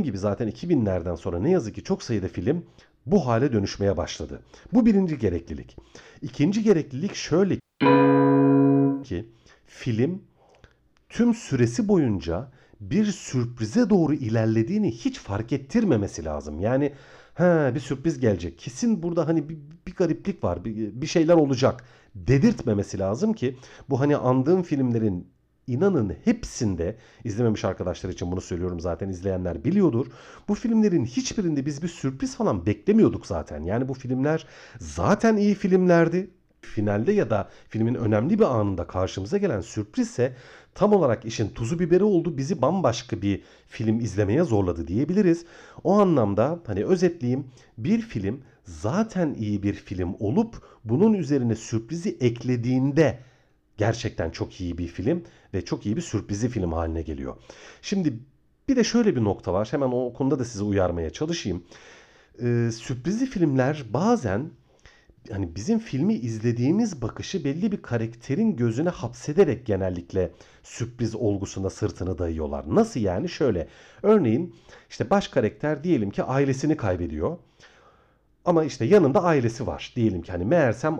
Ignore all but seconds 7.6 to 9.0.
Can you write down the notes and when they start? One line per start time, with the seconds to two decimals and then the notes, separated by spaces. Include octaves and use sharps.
7.82 C#3 B4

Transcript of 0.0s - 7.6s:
gibi zaten 2000'lerden sonra ne yazık ki çok sayıda film bu hale dönüşmeye başladı. Bu birinci gereklilik. İkinci gereklilik şöyle